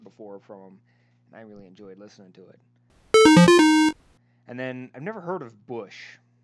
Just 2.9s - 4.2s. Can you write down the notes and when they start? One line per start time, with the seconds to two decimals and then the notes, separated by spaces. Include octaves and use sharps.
3.14 A4
3.25 D#4
3.37 F3
3.48 F4
3.59 D#4